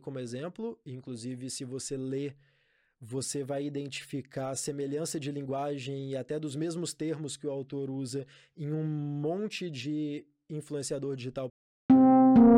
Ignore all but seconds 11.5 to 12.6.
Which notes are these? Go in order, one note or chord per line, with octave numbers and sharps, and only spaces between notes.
C4
A#3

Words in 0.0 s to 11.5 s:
como exemplo, inclusive se você lê, você vai identificar a semelhança de linguagem e até dos mesmos termos que o autor usa em um monte de influenciador digital